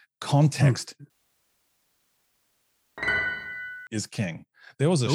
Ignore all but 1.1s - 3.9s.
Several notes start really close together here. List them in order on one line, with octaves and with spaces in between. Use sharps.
A#6 B6 F#6